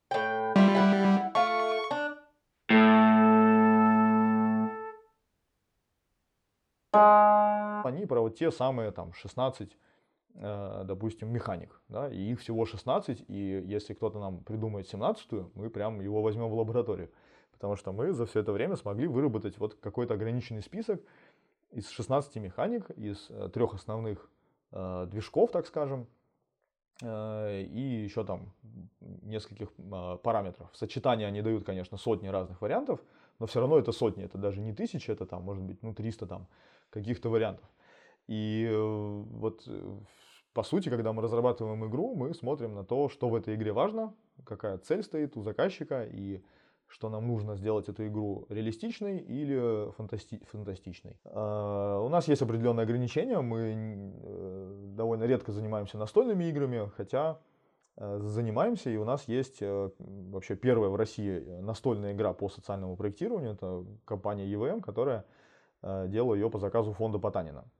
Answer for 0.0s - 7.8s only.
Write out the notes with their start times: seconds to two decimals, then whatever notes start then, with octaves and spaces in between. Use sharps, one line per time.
0.11 A2 G5
0.56 G3 E4 F4
0.75 E4 F#5
1.35 A3 F4 C#6
1.91 D4
2.70 A2 A4
6.94 G#3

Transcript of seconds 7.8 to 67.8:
они про вот те самые там, 16 э, допустим, механик, да, и их всего 16, и если кто-то нам придумает 17-ю, мы прям его возьмем в лабораторию, потому что мы за все это время смогли выработать вот какой-то ограниченный список из 16 механик, из э, трех основных э, движков, так скажем, Э, и еще там нескольких параметров. Сочетания они дают, конечно, сотни разных вариантов, но все равно это сотни, это даже не тысячи, это там может быть ну 300 там каких-то вариантов. И вот по сути, когда мы разрабатываем игру, мы смотрим на то, что в этой игре важно, какая цель стоит у заказчика и что нам нужно сделать эту игру реалистичной или фантасти фантастичной. Uh, у нас есть определенные ограничения, мы uh, довольно редко занимаемся настольными играми, хотя uh, занимаемся, и у нас есть э, вообще первая в России настольная игра по социальному проектированию, это компания EVM, которая э, делала ее по заказу фонда Потанина.